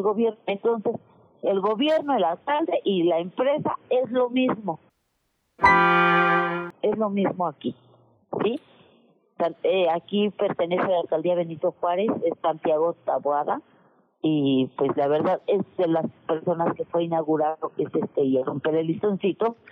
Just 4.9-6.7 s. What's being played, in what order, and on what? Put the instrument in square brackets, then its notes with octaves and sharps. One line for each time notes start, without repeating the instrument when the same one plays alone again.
[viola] F3 [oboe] G4 [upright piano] B5 B6